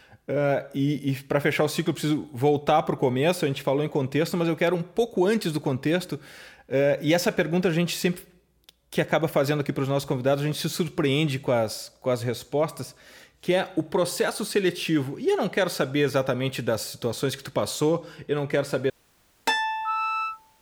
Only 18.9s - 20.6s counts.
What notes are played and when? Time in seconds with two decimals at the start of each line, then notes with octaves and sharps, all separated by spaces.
19.47 A5
19.87 E6